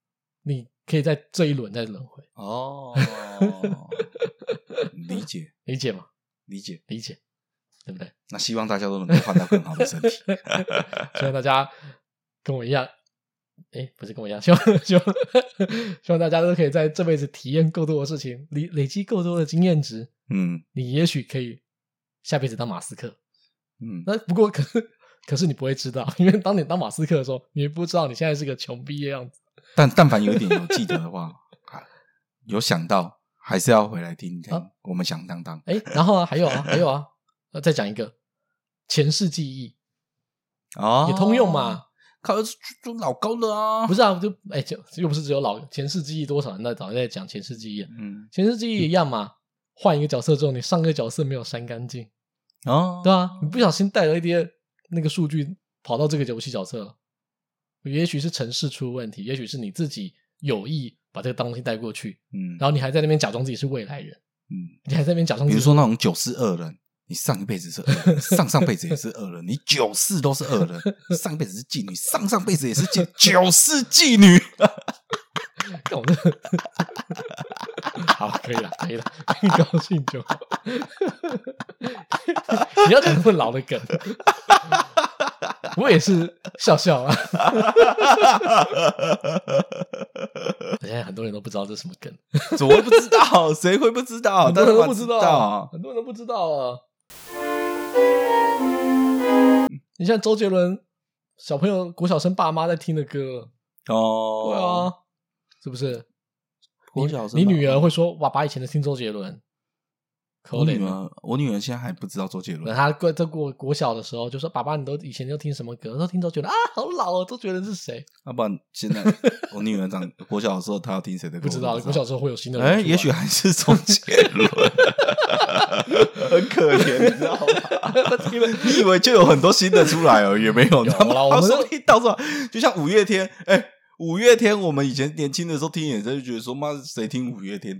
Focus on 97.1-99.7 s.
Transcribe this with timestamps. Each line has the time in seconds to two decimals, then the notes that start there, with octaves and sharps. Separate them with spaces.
97.31 D4 F4 A4
97.94 C#4 E4 G4 B4
98.25 A#4
98.57 C4 F4 A4
99.19 C4 D#4 G#4 B4